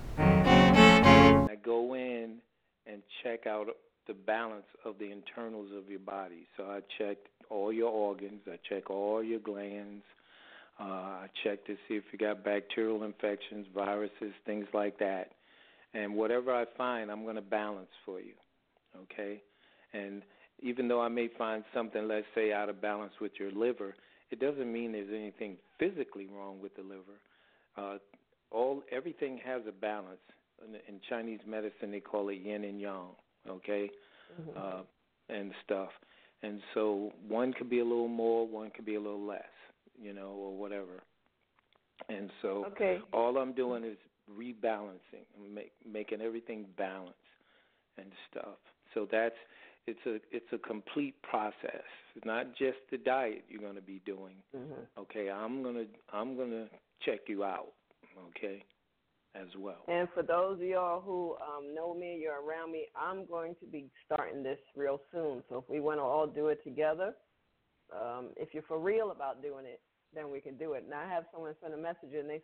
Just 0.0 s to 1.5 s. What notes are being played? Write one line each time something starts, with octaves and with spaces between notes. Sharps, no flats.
F2 D#3 F#3
D#2 C#3 F#3 C4 F#4
F3 A3 C#4 A4
F2 C#3 A3 C#4 F4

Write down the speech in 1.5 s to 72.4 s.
I go in and check out the balance of the internals of your body. So I check all your organs. I check all your glands. Uh, I check to see if you got bacterial infections, viruses, things like that. And whatever I find, I'm going to balance for you. Okay? And even though I may find something, let's say, out of balance with your liver, it doesn't mean there's anything physically wrong with the liver. Uh, all everything has a balance. In, in Chinese medicine, they call it yin and yang. Okay, mm-hmm. uh, and stuff. And so one could be a little more, one could be a little less, you know, or whatever. And so okay. all I'm doing is rebalancing, make, making everything balance and stuff. So that's it's a it's a complete process. It's not just the diet you're going to be doing. Mm-hmm. Okay, I'm gonna I'm gonna check you out. Okay, as well. And for those of y'all who um, know me, you're around me. I'm going to be starting this real soon. So if we want to all do it together, um, if you're for real about doing it, then we can do it. And I have someone send a message and they